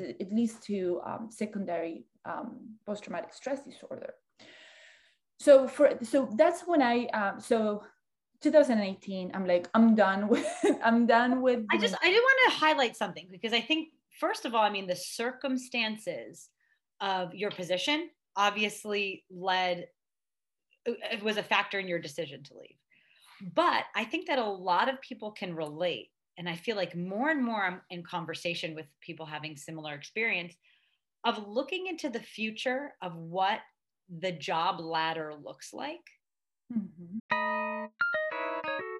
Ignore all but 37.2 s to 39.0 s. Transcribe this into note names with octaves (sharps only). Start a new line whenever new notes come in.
A3 D#5 A#5 B5
F6
D#5
D#4 E4 B4 C#5 E5
D#4 C#5
F#4 A4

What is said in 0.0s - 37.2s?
at, at, least to um, secondary um, post traumatic stress disorder so for so that's when I um, so 2018 I'm like I'm done with I'm done with I just I did want to highlight something because I think first of all I mean the circumstances of your position obviously led it was a factor in your decision to leave. But I think that a lot of people can relate and I feel like more and more I'm in conversation with people having similar experience of looking into the future of what the job ladder looks like mm-hmm.